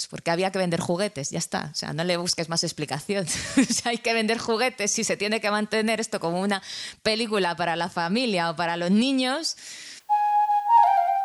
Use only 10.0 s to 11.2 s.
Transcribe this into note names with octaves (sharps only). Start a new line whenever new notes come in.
G#5
G#5
A#5
G#5
F5
G5
F5
G5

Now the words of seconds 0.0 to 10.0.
porque había que vender juguetes, ya está. O sea, no le busques más explicación. hay que vender juguetes si se tiene que mantener esto como una película para la familia o para los niños,